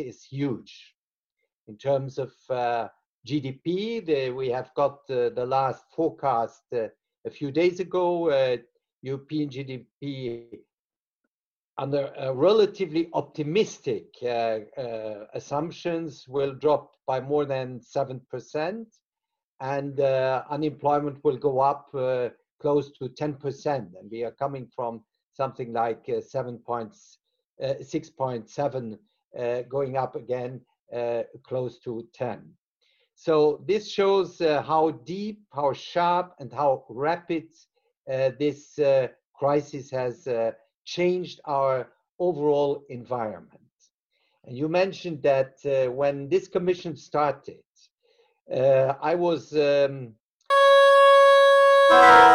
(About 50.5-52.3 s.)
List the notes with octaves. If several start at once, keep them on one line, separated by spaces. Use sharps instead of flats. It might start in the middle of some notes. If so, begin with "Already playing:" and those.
Already playing: C#5
B3 E4 C5
B4
A#4